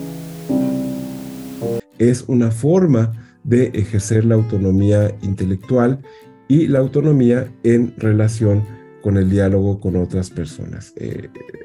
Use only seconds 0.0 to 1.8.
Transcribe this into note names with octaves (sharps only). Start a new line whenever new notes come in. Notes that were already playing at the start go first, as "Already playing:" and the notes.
Already playing: C#2 C#3 E3 G#3
C#2 C3 G3 C4 E4
A#2 G3 A#3 F4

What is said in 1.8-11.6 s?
es una forma de ejercer la autonomía intelectual y la autonomía en relación con el diálogo con otras personas. Eh,